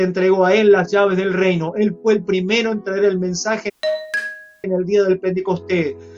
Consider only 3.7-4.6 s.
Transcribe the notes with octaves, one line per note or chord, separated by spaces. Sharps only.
D#5
G#6